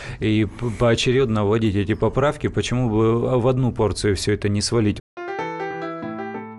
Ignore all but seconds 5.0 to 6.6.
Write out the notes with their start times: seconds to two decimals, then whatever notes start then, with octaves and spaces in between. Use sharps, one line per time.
5.17 F4
5.28 G4
5.38 E3 A4
5.60 G4
5.70 E3
5.82 E4
6.02 A2 E4
6.19 G4
6.34 A2 A4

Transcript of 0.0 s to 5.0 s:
и поочередно вводить эти поправки. Почему бы в одну порцию все это не свалить?